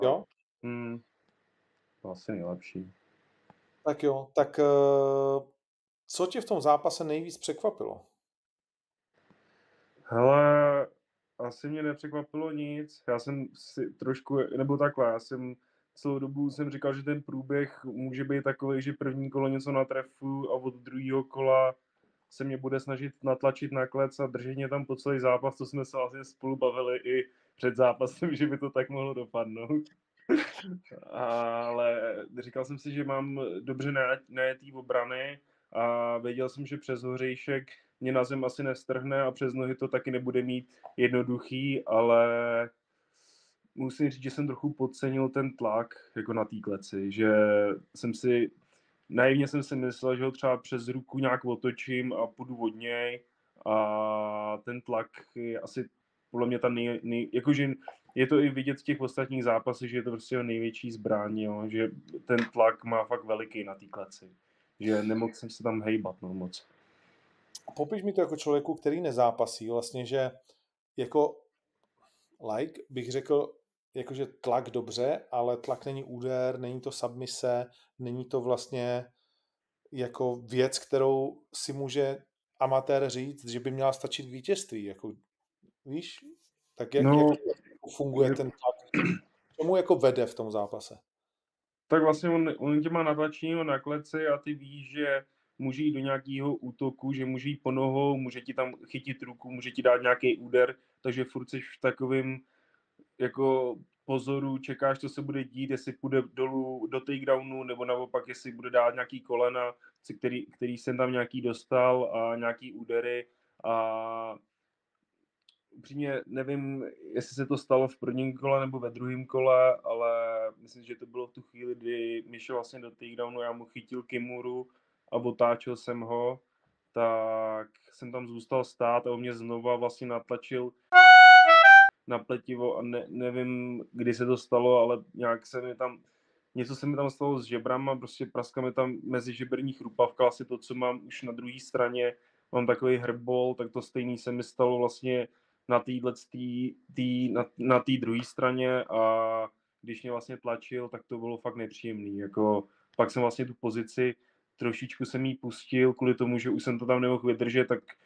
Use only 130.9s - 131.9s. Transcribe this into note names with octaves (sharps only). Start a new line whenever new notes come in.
F#5
E5
G5